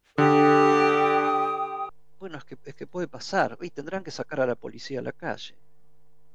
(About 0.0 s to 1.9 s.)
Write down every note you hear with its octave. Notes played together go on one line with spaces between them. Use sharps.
D3 G4 A4 G5 D#6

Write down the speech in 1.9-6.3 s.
Bueno, es que, es que puede pasar. Y tendrán que sacar a la policía a la calle